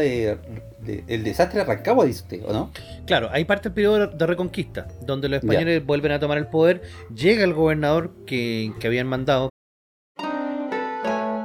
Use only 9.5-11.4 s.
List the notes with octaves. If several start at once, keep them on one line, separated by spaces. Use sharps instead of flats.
C4 D4 D#4 A#5
A4 B4
A3 C#5 G#5